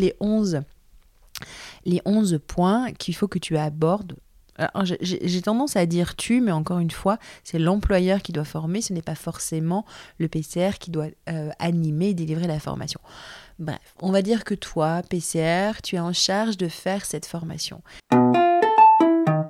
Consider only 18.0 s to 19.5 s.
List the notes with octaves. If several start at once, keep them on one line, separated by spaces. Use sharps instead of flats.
B2
F4
A4
A5
E4
D#3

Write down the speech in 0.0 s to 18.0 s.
les 11 les 11 points qu'il faut que tu abordes j'ai tendance à dire tu, mais encore une fois, c'est l'employeur qui doit former, ce n'est pas forcément le PCR qui doit euh, animer et délivrer la formation. Bref, on va dire que toi, PCR, tu es en charge de faire cette formation.